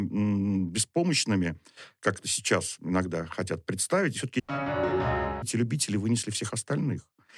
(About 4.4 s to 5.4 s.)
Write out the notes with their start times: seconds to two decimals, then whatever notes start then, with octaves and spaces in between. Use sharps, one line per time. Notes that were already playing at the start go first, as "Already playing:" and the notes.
4.49 C#3 C#4
4.66 F#2 D3 D4
4.84 F#2 F#3
5.00 C#2 G#3
5.18 G#3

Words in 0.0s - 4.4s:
беспомощными, как это сейчас иногда хотят представить. Все-таки